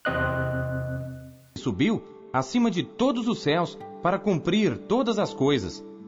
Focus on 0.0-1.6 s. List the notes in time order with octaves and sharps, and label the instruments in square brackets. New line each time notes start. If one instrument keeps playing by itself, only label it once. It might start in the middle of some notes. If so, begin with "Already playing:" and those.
[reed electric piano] E2 C3 C4 D#5 F#6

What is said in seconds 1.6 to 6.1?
subiu acima de todos os céus para cumprir todas as coisas.